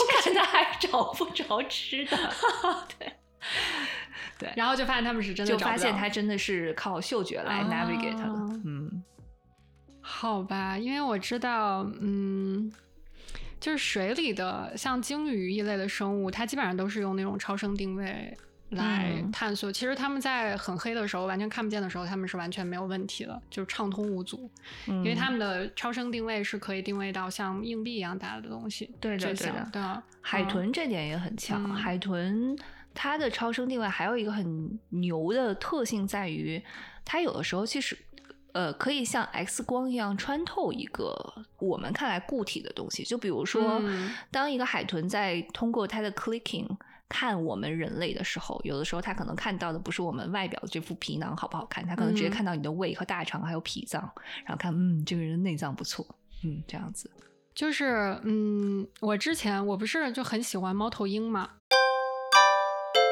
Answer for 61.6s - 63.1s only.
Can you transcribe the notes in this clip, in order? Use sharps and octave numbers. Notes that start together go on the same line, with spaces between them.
C5 G5 C6 G6
D5 G5 B5 D6 G6
A4 C5 F5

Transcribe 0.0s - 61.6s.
看它还找不着吃的。对。对，然后就发现他们是真的，就发现它真的是靠嗅觉来 navigate 的。嗯，好吧，因为我知道，嗯，就是水里的像鲸鱼一类的生物，它基本上都是用那种超声定位来探索。其实他们在很黑的时候，完全看不见的时候，他们是完全没有问题的，就是畅通无阻。因为他们的超声定位是可以定位到像硬币一样大的东西。对对对的，海豚这点也很强，海豚。它的超声定位还有一个很牛的特性在于，它有的时候其实，呃，可以像 X 光一样穿透一个 我们看来固体的东西。就比如说，当一个海豚在通过它的 clicking 看我们人类的时候，有的时候它可能看到的不是我们外表的这副皮囊好不好看，它可能直接看到你的胃和大肠还有脾脏，然后看，嗯，这个人的内脏不错，嗯，这样子。就是，嗯，我之前我不是就很喜欢猫头鹰嘛。